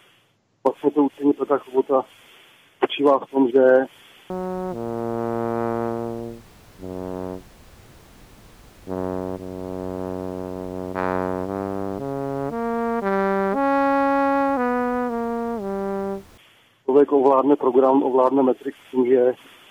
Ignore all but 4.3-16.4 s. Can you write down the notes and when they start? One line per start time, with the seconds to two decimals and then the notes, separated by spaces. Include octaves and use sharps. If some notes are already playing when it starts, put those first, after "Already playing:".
Already playing: F#3
4.73 A#2
6.80 F#2
8.87 F#2
9.39 F#2
10.94 F#2
11.46 G2
11.99 C#3
12.50 A#3
13.02 G3
13.55 C#4
14.57 B3
15.10 A#3
15.61 G3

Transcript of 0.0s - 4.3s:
vlastně to učení Petra Chobota spočívá v tom, že